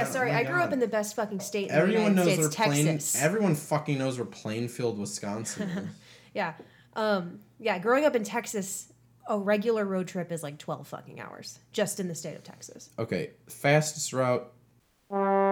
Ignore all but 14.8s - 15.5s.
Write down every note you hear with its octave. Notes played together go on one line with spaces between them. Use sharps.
G3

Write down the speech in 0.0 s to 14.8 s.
sorry, Oh I grew up in the best fucking state in Everyone the knows United where States, Plain. Everyone fucking knows where Plainfield, Wisconsin is. yeah, um, yeah. Growing up in Texas, a regular road trip is like 12 fucking hours just in the state of Texas. okay, fastest route,